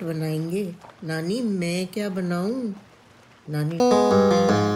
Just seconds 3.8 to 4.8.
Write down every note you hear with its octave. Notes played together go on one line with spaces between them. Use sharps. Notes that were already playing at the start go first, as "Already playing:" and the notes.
Already playing: B3
G#3
G2
F3
G#2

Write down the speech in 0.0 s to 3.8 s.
बनाएँगे। नानी, मैं क्या बनाऊँ? नानी